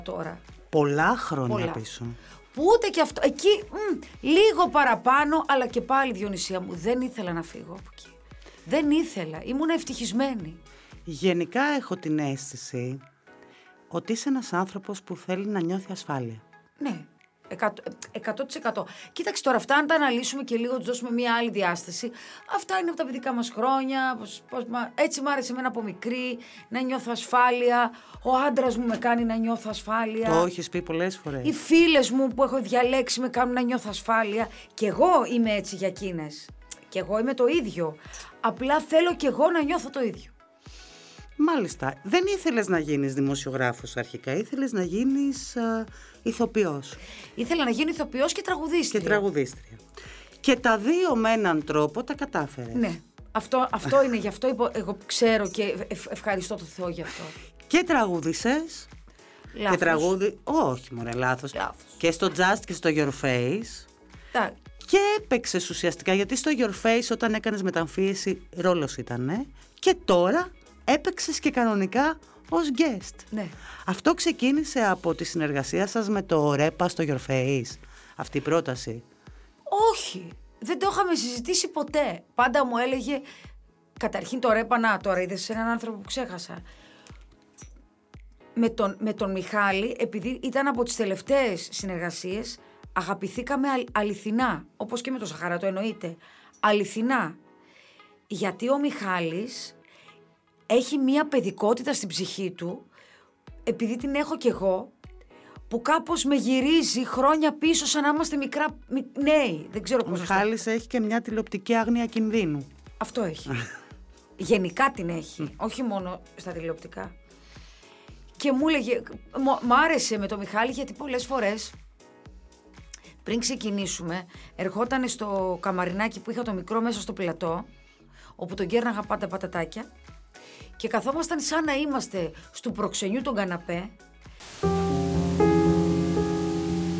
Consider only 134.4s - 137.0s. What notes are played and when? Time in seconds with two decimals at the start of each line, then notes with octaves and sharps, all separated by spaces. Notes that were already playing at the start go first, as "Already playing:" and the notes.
134.63 F2 G4
134.89 C#3
135.14 F2
135.40 E3 G#4
135.66 F2
135.91 C#3
136.16 F2 G#4
136.42 E3
136.69 F2